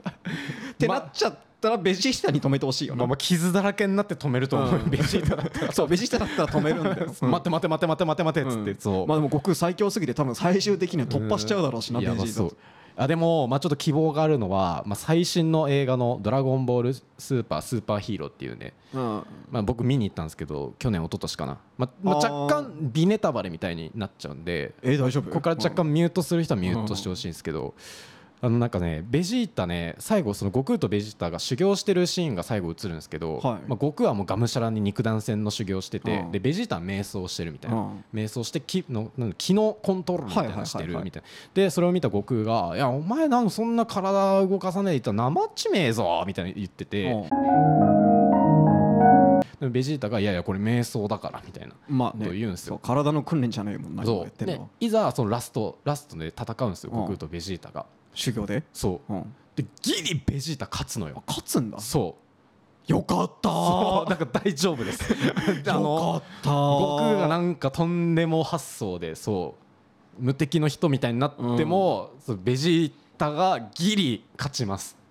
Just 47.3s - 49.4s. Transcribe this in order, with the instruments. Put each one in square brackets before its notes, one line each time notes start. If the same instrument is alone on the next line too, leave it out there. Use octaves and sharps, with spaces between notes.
[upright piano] C#4 G#5
F#5
D#3
F5
G#2
D#5
A#3 F5
C#4
A#5
D#3
G#2 G#5
A#3
F#5
C#4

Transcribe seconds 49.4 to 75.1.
うん。ベジータが「いやいやこれ瞑想だから」みたいなまあね。ことを言うんですよ。体の訓練じゃないもんな今そうでいざそのラストラストで戦うんですようん。悟空とベジータが。修行で、そう。うん、でギリベジータ勝つのよ。勝つんだ。そう。よかった。そうだから大丈夫です。あのよかった。悟空がなんかとんでも発想でそう無敵の人みたいになっても、そうベジータがギリ勝ちます。